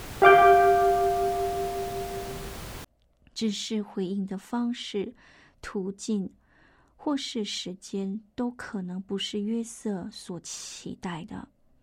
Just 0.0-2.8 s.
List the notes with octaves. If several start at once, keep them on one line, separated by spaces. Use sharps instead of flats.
G4 F5 D6 G6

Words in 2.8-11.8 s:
只是回应的方式、途径或是时间，都可能不是约瑟所期待的。